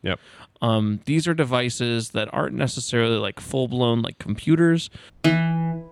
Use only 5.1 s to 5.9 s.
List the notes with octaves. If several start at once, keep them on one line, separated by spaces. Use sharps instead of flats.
E3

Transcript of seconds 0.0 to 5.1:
Yep. Um, these are devices that aren't necessarily like full blown like computers,